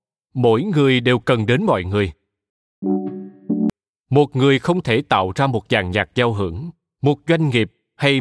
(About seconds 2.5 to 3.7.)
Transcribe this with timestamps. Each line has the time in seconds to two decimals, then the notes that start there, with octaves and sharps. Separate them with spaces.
2.82 G3 D4 F#4
3.49 F#3 A3 D4 F#4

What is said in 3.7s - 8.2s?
Một người không thể tạo ra một dàn nhạc giao hưởng, một doanh nghiệp hay